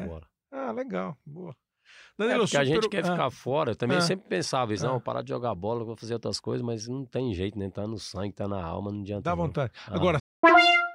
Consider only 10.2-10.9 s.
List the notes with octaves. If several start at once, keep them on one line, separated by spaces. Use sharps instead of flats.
E4
F4
F5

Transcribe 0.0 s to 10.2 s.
vambora. Ah, legal. Boa. É, Danilo, porque a gente super- quer ah, ficar fora. Eu também Ah. sempre pensava isso, Ah. não, parar de jogar bola, vou fazer outras coisas, mas não tem jeito, né? Tá no sangue, tá na alma, não adianta. Dá não. vontade. Ah, Agora, dá.